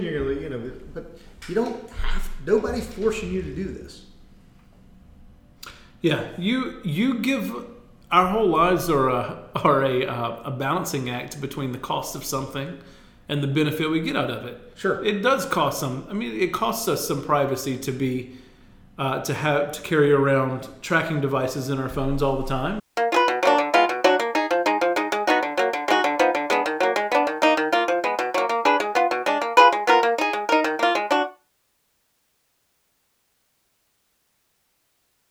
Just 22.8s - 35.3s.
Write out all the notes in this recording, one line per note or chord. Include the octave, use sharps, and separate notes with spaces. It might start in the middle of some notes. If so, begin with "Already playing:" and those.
A#3
F4 G#4 B4
B2
F#3 A#3 D4
D3
G#3 B3 F4
B2
F#3 D4 F#4
A#3
D#4 G#4
F3
G#3 D#4
F3
G#3 D#4
G#3
B3 D#4 F#4
D3
F#3 A#3
D3
G#3 D#4 F#4
D3
F3 B3 D#4
D3
G#3 B3 D4
D#3
F#3 A#3
G#3
B3 D4
D#3
A#3 D#4
D#3
A#3 F4
F3
G#3 B3
B2
F#3 A#3
A#3
D4 G#4 B4
G#3
B3 F4
B2
G#3 D4
A#3
F4 G#4 B4
G#3
B3 F4 A#4
A#3
D#4 G#4
G#3
D#4 A#4
D#3
A#3 F4
G#3
D4 F#4